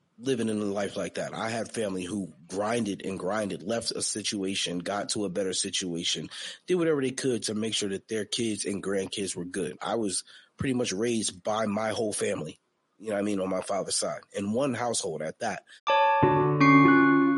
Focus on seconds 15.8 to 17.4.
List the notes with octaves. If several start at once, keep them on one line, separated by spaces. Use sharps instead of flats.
C#5 A5 D6
D3 F#4
C#4 C#6 C7
F4 F#6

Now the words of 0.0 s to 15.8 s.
living in a life like that. I had family who grinded and grinded, left a situation, got to a better situation, did whatever they could to make sure that their kids and grandkids were good. I was pretty much raised by my whole family, you know what I mean, on my father's side, in one household at that.